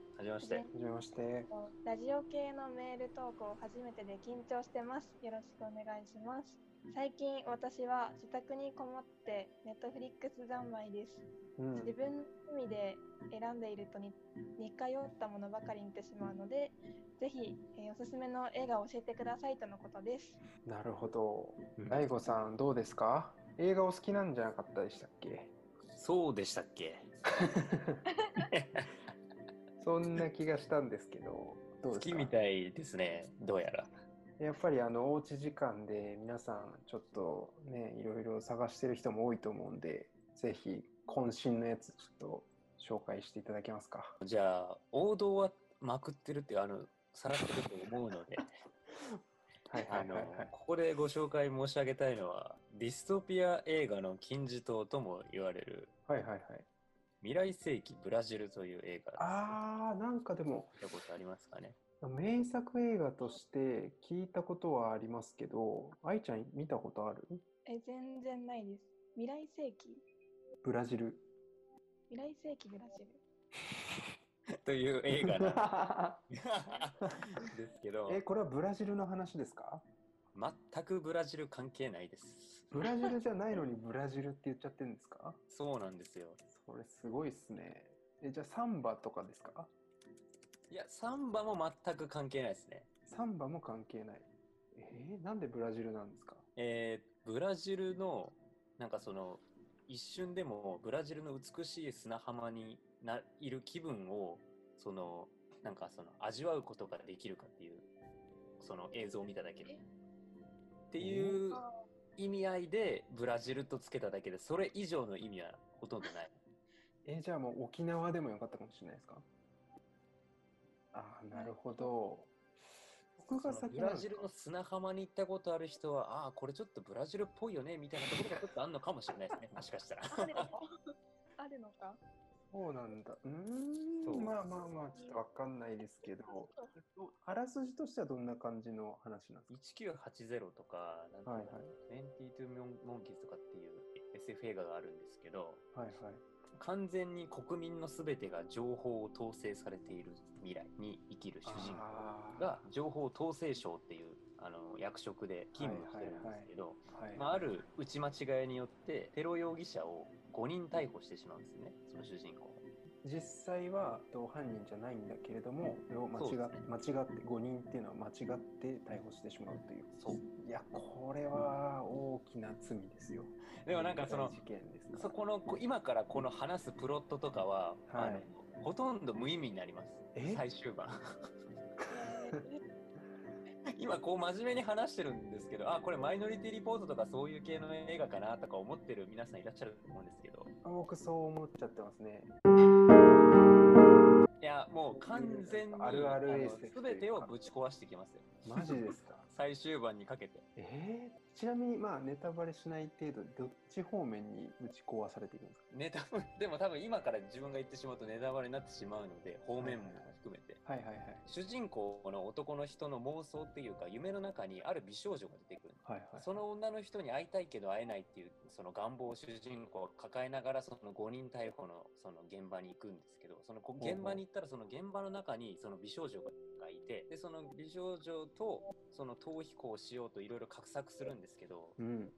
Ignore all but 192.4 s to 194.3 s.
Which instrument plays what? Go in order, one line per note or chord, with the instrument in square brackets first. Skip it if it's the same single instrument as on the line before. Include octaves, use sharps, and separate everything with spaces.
[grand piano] G3
A#3 D#4 G#4
G3
A#3 D#4 G#4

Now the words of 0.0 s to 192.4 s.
はじめましてはじめまして。ラジオ系のメール投稿初めてで緊張してます。よろしくお願いします。最近私は自宅にこもってネットフリックス三昧です。うん、自分の趣味で選んでいるとに似通ったものばかり見てしまうので、ぜひ、えーおすすめの映画を教えてくださいとのことです。なるほどうん。大悟さん、どうですか？映画お好きなんじゃなかったでしたっけ？そうでしたっけ？そんな気がしたんですけど、どう好ですか？きみたいですねどうやら。やっぱりあのおうち時間で皆さんちょっとねいろいろ探してる人も多いと思うんでぜひ渾身のやつちょっと紹介していただけますか？じゃあ王道はまくってるってあのさらってると思うので。はいはいはいここでご紹介申し上げたいのはディストピア映画の金字塔とも言われるはいはいはい未来世紀ブラジルという映画です。あーなんかでも見たことありますかね？名作映画として聞いたことはありますけど愛ちゃん見たことある？え、全然ないです。未来世紀？ブラジル。未来世紀ブラジル。という映画なんですけど。えこれはブラジルの話ですか？全くブラジル関係ないです。ブラジルじゃないのに ブラジルって言っちゃってるんですか？そうなんですよ。それすごいっすね。えじゃあサンバとかですか？いやサンバも全く関係ないですね。サンバも関係ない。えー、なんでブラジルなんですか？えーブラジルのなんかその一瞬でもブラジルの美しい砂浜にないる気分をそのなんかその味わうことができるかっていうその映像を見ただけで。っていう意味合いでブラジルとつけただけでそれ以上の意味はほとんどない。えーじゃあもう沖縄でもよかったかもしれないですか？ああ、なるほど。僕が先ブラジルの砂浜に行ったことある人はああこれちょっとブラジルっぽいよねみたいなところがちょっとあるのかもしれないですねもしかしたら。あるのかそうなんだ。うー。そうんまあまあまあ、ちょっとわかんないですけど、あらすじとしてはどんな感じの話なんです1980とか、なんていうのはいはい22モンキーズとかっていう SF 映画があるんですけど、かはいはい。完全に国民のすべてが情報を統制されている未来に生きる主人公が情報統制省っていうあの役職で勤務してるんですけど、はいまあ、ある打ち間違いによってテロ容疑者を5人逮捕してしまうんですね、その主人公。が。実際はと犯人じゃないんだけれども、それを間違ね。間違って5人っていうのは間違って逮捕してしまうという。そう。いや、これは大きな罪ですよ。でもなんかその事件ですかそこのこ今からこの話すプロットとかは、はい。ほとんど無意味になります。え？最終盤。え ー今こう真面目に話してるんですけどあこれマイノリティリポートとかそういう系の映画かなとか思ってる皆さんいらっしゃると思うんですけど。あ僕そう思っちゃってますね。